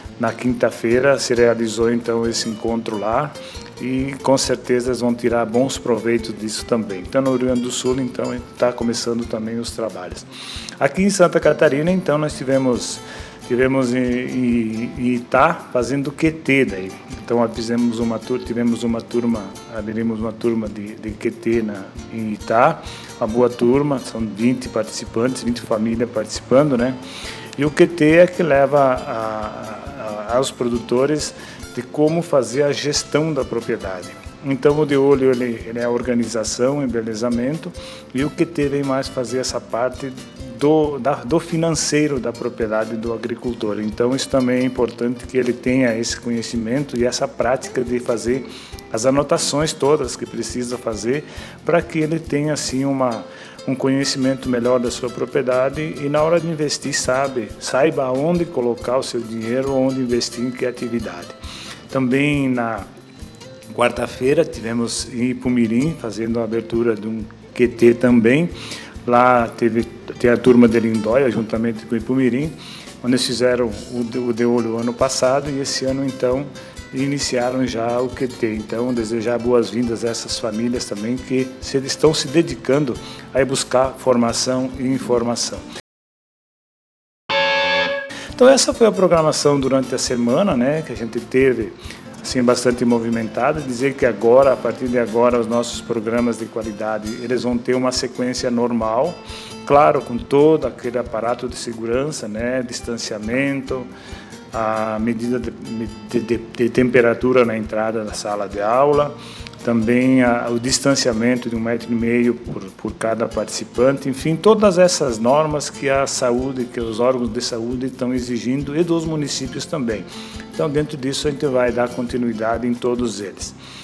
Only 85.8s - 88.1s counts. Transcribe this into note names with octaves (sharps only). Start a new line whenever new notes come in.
C4 A4 C#5